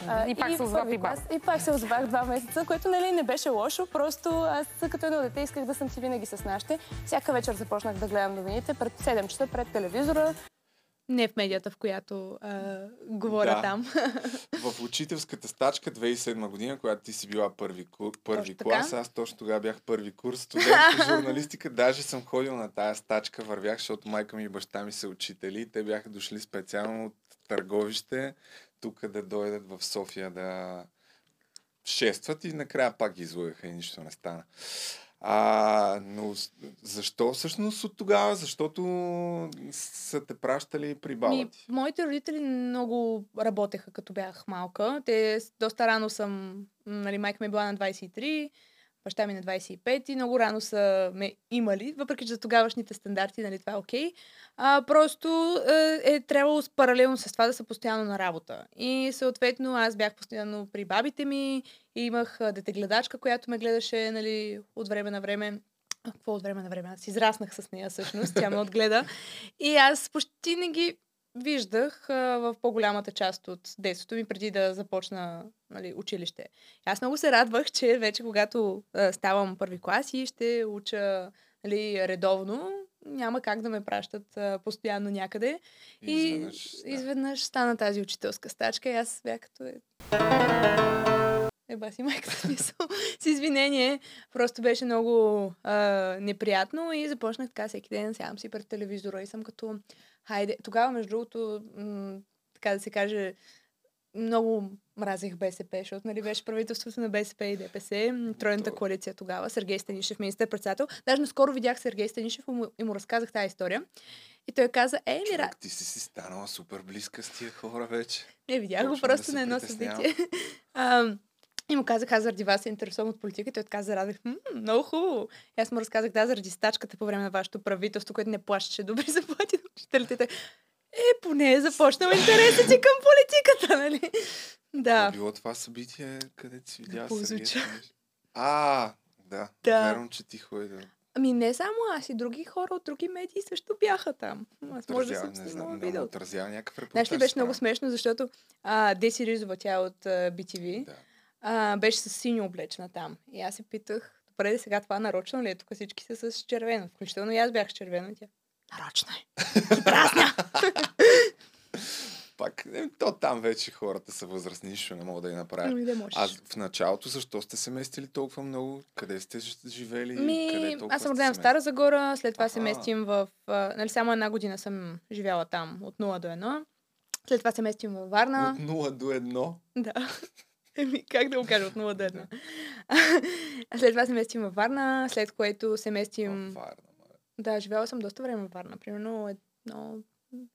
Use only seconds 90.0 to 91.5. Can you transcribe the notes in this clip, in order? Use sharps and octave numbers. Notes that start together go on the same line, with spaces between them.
G#3
E3 A3
C4
B3
A2 A#3
G#3
C3 A3
C3 A3